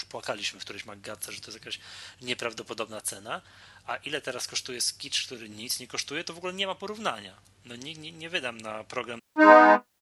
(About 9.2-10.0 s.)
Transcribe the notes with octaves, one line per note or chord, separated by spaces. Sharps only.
G#3 B3 D#4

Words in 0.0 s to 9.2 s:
płakaliśmy w którejś MacGatce, że to jest jakaś nieprawdopodobna cena, a ile teraz kosztuje Skitch, który nic nie kosztuje, to w ogóle nie ma porównania. No nie, nie, nie wydam na program